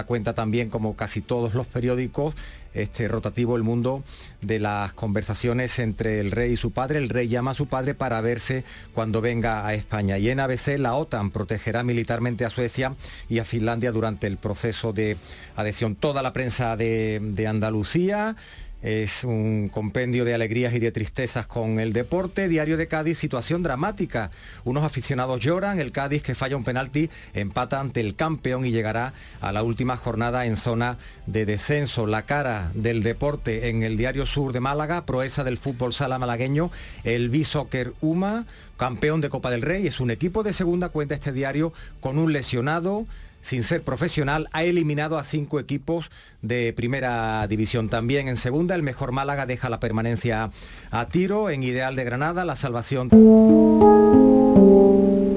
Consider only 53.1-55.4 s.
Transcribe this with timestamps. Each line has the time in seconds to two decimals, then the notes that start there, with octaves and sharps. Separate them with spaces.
53.12 A3
53.49 D#4
53.81 G#4
54.13 C4
54.56 G3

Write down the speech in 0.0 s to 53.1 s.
cuenta también, como casi todos los periódicos, este rotativo El Mundo de las conversaciones entre el rey y su padre. El rey llama a su padre para verse cuando venga a España. Y en ABC la OTAN protegerá militarmente a Suecia y a Finlandia durante el proceso de adhesión. Toda la prensa de, de Andalucía es un compendio de alegrías y de tristezas con el deporte. Diario de Cádiz, situación dramática. Unos aficionados lloran, el Cádiz que falla un penalti empata ante el campeón y llegará a la última jornada en zona de descenso. La cara del deporte en el Diario Sur de Málaga, proeza del fútbol sala malagueño, el B-Soccer UMA, campeón de Copa del Rey, es un equipo de segunda cuenta este diario con un lesionado sin ser profesional, ha eliminado a cinco equipos de primera división. También en segunda, el mejor Málaga deja la permanencia a tiro. En ideal de Granada, la salvación